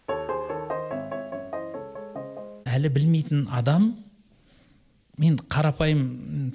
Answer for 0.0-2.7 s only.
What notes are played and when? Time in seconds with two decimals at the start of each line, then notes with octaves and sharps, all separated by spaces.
0.08 D#2 A4 C#5
0.29 D#2 G#4 C5
0.49 D#3 A4 C#5
0.70 D#3 C5 D#5
0.91 G#1 C#5 E5
1.11 G#1 C#5 E5
1.32 F#2 C#5 E5
1.53 E3 C5 D#5
1.74 C#2 A4 C#5
1.95 G#3 A4 C#5
2.15 C#3 C5 D#5
2.37 G#3 C5 D#5